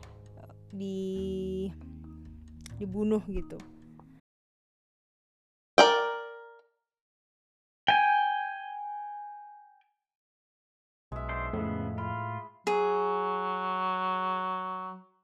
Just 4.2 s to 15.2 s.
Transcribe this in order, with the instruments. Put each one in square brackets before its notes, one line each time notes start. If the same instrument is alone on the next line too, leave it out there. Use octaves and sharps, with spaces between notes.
[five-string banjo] A#4 D5 G5
[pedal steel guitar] G5 G#5
[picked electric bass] B1 [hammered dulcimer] G#3 E5
[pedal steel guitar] D4 C5
[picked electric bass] F2 [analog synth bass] A2 [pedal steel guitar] C#3 B3
[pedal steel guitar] F4 [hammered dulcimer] B5
[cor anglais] F#3 [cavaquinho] G#4